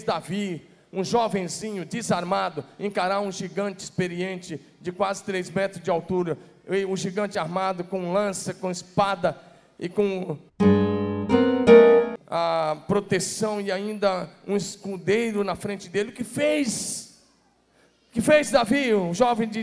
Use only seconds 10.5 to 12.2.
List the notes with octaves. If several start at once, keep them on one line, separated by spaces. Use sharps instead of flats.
G2 G#3
B3 C4 A#4
A3 B3 C#4 A#4 D#5